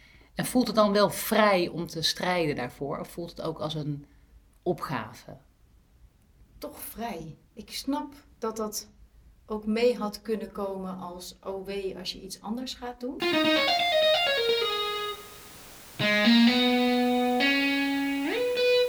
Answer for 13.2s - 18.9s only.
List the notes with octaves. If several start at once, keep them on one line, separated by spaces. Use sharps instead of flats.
F4
D#4
D#4
C#5
F5
F5
D#5
D#5
F5
C#5
A#4
A#4
G#4
G#3
A#3
B3
C#4
B4
B4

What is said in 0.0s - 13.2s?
En voelt het dan wel vrij om te strijden daarvoor? Of voelt het ook als een opgave? Toch vrij. Ik snap dat dat ook mee had kunnen komen als oh wee als je iets anders gaat doen.